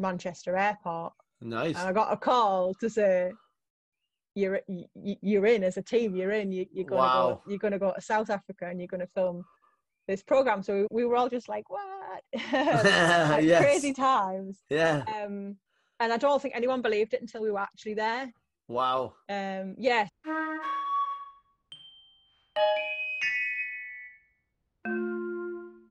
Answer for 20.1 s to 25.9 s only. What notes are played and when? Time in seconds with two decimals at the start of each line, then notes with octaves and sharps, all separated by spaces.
20.25 D#4
20.62 C#6
21.72 G7
22.56 D#5 G#5 F#7
22.76 D7 D#7
23.22 A6 B6 C#7 F7
24.85 A3 F4